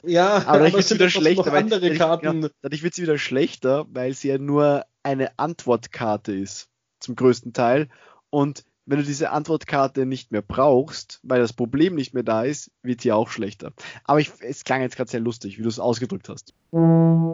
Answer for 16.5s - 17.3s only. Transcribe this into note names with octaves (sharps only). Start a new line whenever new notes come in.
E3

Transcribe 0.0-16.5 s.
Ja, aber dadurch wird sie wieder schlechter. Weil, andere Karten. Ja, dadurch wird sie wieder schlechter, weil sie ja nur eine Antwortkarte ist. Zum größten Teil. Und wenn du diese Antwortkarte nicht mehr brauchst, weil das Problem nicht mehr da ist, wird sie auch schlechter. Aber ich, es klang jetzt gerade sehr lustig, wie du es ausgedrückt hast.